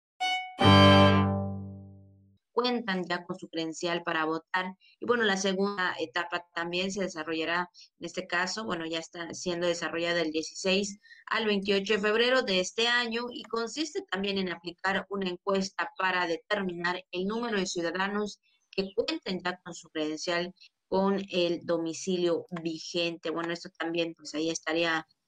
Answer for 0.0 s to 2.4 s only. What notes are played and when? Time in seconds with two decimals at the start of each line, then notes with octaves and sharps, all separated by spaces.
0.20 F#5
0.59 G2 D3 G3 G5